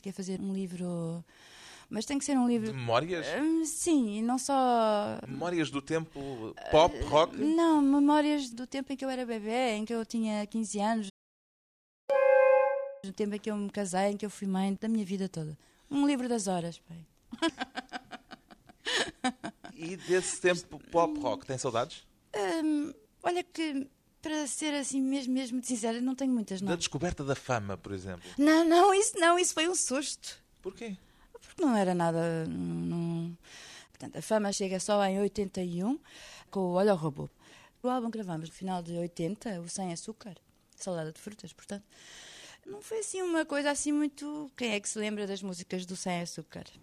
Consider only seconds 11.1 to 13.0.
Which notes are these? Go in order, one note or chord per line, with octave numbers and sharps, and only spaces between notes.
C5 C#5 G#5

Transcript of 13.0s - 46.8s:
do tempo em que eu me casei, em que eu fui mãe, da minha vida toda. Um livro das horas, pai. E desse tempo pop rock, tem saudades? Hum, olha que, para ser assim mesmo, mesmo de sincera, não tenho muitas, Da não. descoberta da fama, por exemplo. Não, não, isso não, isso foi um susto. Porquê? Porque não era nada. Não... Portanto, a fama chega só em 81 com o Olha o Robô. O álbum que gravamos no final de 80, o Sem Açúcar, salada de frutas, portanto. Não foi assim uma coisa assim muito. Quem é que se lembra das músicas do Sem Açúcar?